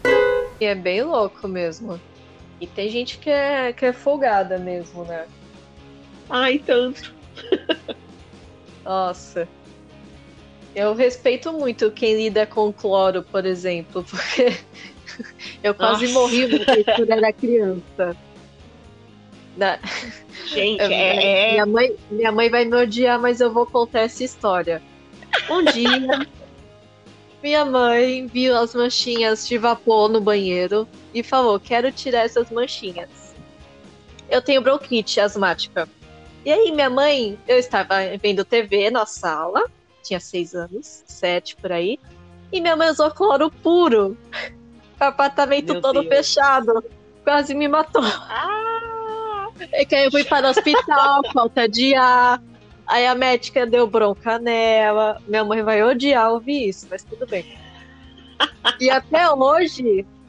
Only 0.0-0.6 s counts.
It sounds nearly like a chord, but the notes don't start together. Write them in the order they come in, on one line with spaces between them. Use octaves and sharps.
B4 C5 G#4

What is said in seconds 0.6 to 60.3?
é bem louco mesmo. E tem gente que é, que é folgada mesmo, né? Ai, tanto. Nossa. Eu respeito muito quem lida com cloro, por exemplo, porque eu quase Nossa. morri quando era criança. Na... Gente, é, é... Minha, mãe, minha mãe vai me odiar, mas eu vou contar essa história. Um dia, minha mãe viu as manchinhas de vapor no banheiro e falou: Quero tirar essas manchinhas. Eu tenho bronquite asmática. E aí, minha mãe, eu estava vendo TV na sala, tinha seis anos, sete por aí, e minha mãe usou cloro puro. O apartamento Meu todo Deus. fechado. Quase me matou. Ah! É que aí eu fui para o hospital, falta de ar. Aí a médica deu bronca nela. Minha mãe vai odiar ouvir isso, mas tudo bem. E até hoje,